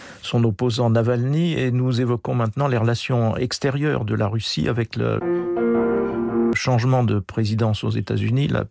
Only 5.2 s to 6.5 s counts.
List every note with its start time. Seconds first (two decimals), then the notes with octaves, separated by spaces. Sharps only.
5.21 F3
5.38 F3
5.56 A#3
5.74 C2
5.92 G3
6.10 A#2
6.28 A#2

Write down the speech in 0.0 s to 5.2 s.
son opposant Navalny et nous évoquons maintenant les relations extérieures de la Russie avec le